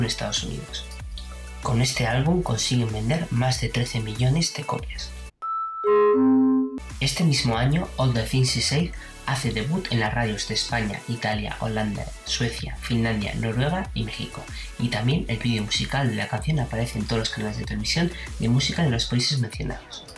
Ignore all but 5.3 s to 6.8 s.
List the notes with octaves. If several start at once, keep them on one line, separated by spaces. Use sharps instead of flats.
E6
G#4 C6
C4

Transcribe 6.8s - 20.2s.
Este mismo año, All the Things She Said hace debut en las radios de España, Italia, Holanda, Suecia, Finlandia, Noruega y México. Y también el vídeo musical de la canción aparece en todos los canales de televisión de música de los países mencionados.